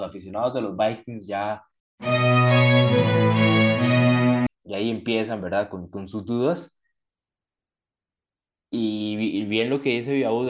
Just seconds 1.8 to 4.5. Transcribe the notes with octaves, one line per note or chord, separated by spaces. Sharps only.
B2 D#5
C#5
A2 E3 B4
C#5
B2 D#5